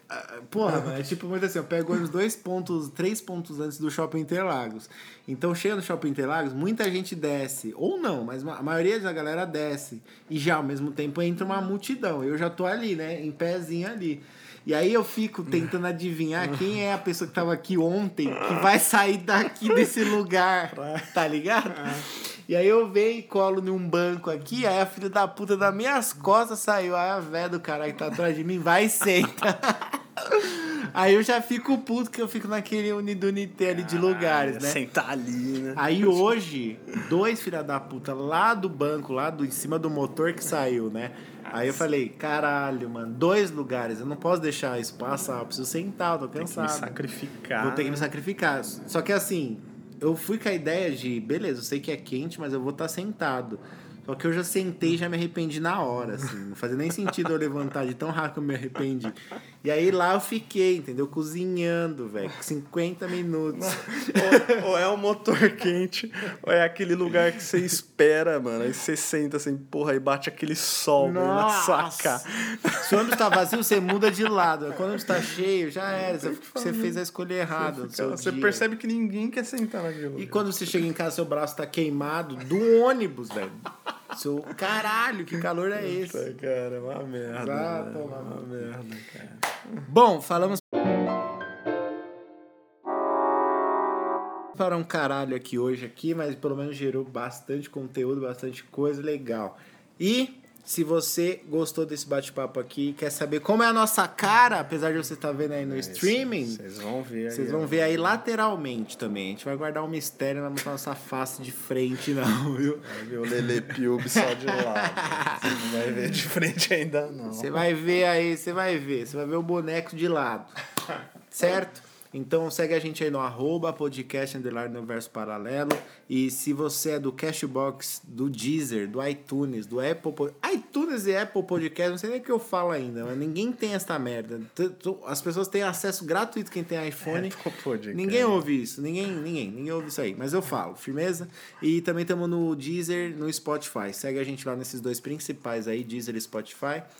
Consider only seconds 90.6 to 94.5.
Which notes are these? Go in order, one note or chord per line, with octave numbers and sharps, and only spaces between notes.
B3 D4 F4 F#4 G#5
F3 F#3 A#3 D4 F#4
E5 C6
G6
D#4 F4 A4 C5
G#3 C#4 D#4 E4 F#4 G4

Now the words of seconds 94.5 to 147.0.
para um caralho aqui hoje aqui, mas pelo menos gerou bastante conteúdo, bastante coisa legal. E se você gostou desse bate-papo aqui, quer saber como é a nossa cara, apesar de você estar vendo aí no streaming, Vocês vão ver aí. vocês vão ver aí lateralmente também. A gente vai guardar um mistério, mostrar nossa face de frente não, viu? Vai ver o Lele Piube só de lado. Você não vai ver de frente ainda, não. Você vai ver aí, você vai ver. Você vai ver o boneco de lado. Certo? Então segue a gente aí no arroba podcast underline universo paralelo. E se você é do Cashbox, do Deezer, do iTunes, do Apple iTunes e Apple Podcast, não sei nem o que eu falo ainda, mas ninguém tem essa merda. As pessoas têm acesso gratuito quem tem iPhone. Apple Podcast. Ninguém ouve isso, ninguém, ninguém, ninguém ouve isso aí. Mas eu falo, firmeza? E também estamos no Deezer, no Spotify. Segue a gente lá nesses dois principais aí, Deezer e Spotify.